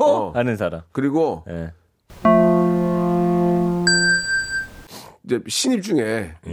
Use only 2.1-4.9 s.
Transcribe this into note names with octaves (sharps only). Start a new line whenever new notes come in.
F3 A3
G6